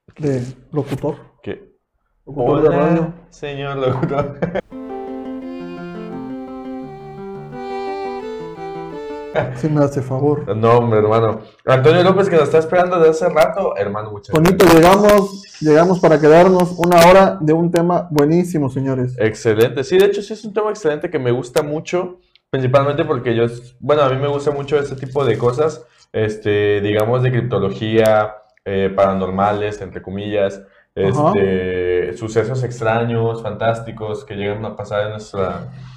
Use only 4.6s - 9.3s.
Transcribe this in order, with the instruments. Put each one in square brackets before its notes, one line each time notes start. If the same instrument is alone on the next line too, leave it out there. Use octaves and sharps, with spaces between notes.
[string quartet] A3 [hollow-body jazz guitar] C4
[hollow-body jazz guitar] G4
C4
C4
[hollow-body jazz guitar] C4 [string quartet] F4
[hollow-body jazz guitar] F3
F3
A3
[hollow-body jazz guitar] C3 [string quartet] G4
[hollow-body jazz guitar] C4
C4
C4
D2
D2
G3
D2
[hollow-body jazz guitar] B3 [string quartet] G4
[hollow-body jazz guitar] B3
D4
B3
[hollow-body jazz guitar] B3 [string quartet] A4
[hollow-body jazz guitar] E3
[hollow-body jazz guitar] E3 [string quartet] G4
[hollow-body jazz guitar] E3
[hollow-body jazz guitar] D4 [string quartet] A4
[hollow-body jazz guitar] D4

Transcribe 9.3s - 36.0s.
Sí, me hace favor. no, hombre, hermano. Antonio López, que nos está esperando desde hace rato. Hermano, muchas Bonito, llegamos, llegamos para quedarnos una hora de un tema buenísimo, señores. Excelente. Sí, de hecho, sí es un tema excelente que me gusta mucho, principalmente porque yo, bueno, a mí me gusta mucho este tipo de cosas, este, digamos, de criptología, eh, paranormales, entre comillas, este, sucesos extraños, fantásticos que llegan a pasar en nuestra,